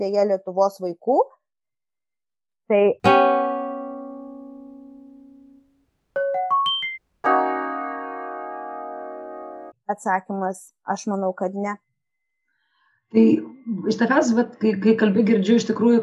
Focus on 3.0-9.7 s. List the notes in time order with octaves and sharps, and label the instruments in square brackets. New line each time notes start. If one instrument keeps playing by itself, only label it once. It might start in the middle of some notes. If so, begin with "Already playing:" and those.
[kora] B3 C#4 G4
[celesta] C#5
F#5
C#6
G7
C7
[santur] A#3 C#4 D#4 F#4